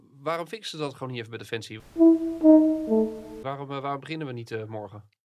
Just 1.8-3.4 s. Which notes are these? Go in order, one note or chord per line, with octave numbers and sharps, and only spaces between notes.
E4
D#4
A3